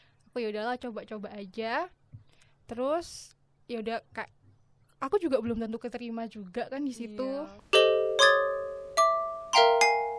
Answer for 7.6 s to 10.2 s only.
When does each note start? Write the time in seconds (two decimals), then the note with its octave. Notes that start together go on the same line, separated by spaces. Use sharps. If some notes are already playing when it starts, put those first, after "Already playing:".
7.73 G4 A4 C5 D#5 G7
8.19 C#5 C6 D6 D#6 G#6 A6
8.97 E5 D6
9.53 A#4 E5 F5 G5 A#5 C6
9.81 G#5 C7